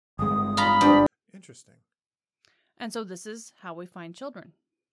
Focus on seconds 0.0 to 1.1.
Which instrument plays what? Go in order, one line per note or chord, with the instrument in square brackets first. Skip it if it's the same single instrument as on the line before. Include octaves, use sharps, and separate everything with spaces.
[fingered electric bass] G1 G#3 [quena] D#6
[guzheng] F4 A#5 [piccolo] B5
[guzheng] G2